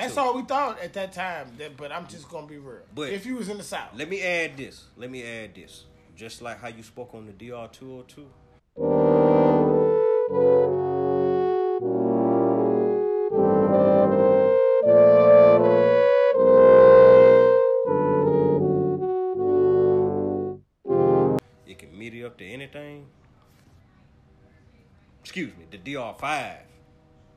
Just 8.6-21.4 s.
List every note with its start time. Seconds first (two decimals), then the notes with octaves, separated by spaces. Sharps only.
8.78 D#2 D#3 G3 B3 D4 A#4 C5
9.53 A4 B4
10.29 F#2 C#3 F#3 A4 B4
10.66 F#4 G#4
11.80 A#2 G3 A#3 C#4 E4 F#4
12.18 F4 G4
12.56 F#4 G#4
13.31 A1 G2 D#3 G3 C4 G4 A4
13.69 C5 D5
14.07 A#4 C5
14.82 A#2 F3 A3 C5 D5
15.58 B4 C#5
16.34 B1 B2 G#3 A#4 C5
17.85 G1 F#2 D3 A4 B4
18.22 G#4 A#4
18.60 F#4
18.98 F#4
19.36 G1 G2 D3 F#4
20.11 F#4
20.87 F2 C3 D#3 G#3 C4 F4 G4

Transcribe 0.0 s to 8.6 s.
That's all we thought at that time. That, but I'm just gonna be real. But- if you was in the south, Let me add this. Let me add this. Just like how you spoke on the DR two hundred two,